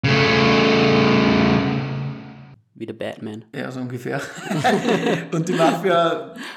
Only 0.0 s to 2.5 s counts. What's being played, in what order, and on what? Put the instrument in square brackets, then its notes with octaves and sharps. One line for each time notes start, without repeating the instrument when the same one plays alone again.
[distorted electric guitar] C#3 A3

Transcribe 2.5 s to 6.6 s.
wie der Batman. ja, so ungefähr. und die Mafia,